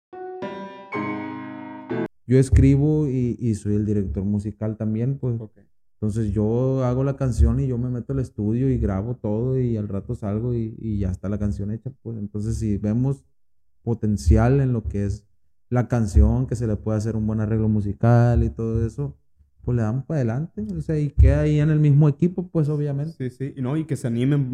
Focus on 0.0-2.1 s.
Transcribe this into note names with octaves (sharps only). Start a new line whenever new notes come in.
F#4
G3
G#2 C3 G#4 C6 C#7
B2 E3 A3